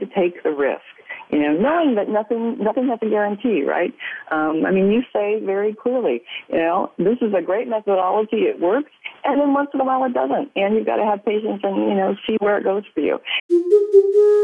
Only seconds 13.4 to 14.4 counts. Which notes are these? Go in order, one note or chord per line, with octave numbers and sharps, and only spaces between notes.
F4
G#4
G4
G#4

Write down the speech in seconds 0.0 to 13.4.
to take the risk you know knowing that nothing nothing has a guarantee right? Um, i mean you say very clearly you know this is a great methodology. It works and then once in a while it doesn't. And you've got to have patience and you know see where it goes for you.